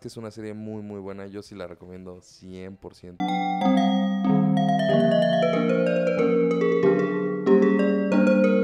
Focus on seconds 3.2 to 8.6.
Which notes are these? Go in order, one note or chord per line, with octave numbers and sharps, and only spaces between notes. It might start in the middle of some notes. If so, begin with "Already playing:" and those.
Already playing: F#3 B3 D4 F#5
G5
G3 C4 F#5
F5
D#3 G3 C4
F5
F5
E5
D3 F3 A#3 D#5
E5
D#5
E5
F5
B4
F3 A#3 D4 A#4
C5
D5
C5
B4
F3 A#3 C#4 A#4
A#4
G#4
G#4
D3 F#3 B3 D4 G4
G#4
G3 A#3 C#4 G4
G#4
D5
G3 A#3 D4 C5
C5
A#4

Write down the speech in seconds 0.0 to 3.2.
que es una serie muy, muy buena. Yo sí la recomiendo 100%,